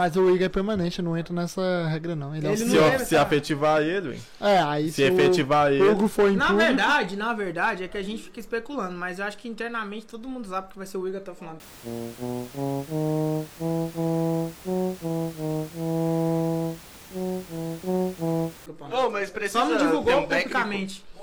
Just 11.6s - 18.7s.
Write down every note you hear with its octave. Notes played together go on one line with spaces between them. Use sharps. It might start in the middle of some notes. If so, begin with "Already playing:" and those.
A#2
B2
C#3
D#3
E3
E3
F#3
E3
D#3
E3
F#3
E3
F#3
E3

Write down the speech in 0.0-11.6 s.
Mas o Igor é permanente, não entra nessa regra, não. Ele, é o Ele se, não se afetivar ele, velho. É, aí Se o efetivar ele. Hugo foi Na tudo, verdade, na verdade, é que a gente fica especulando, mas eu acho que internamente todo mundo sabe que vai ser o Igor até o final do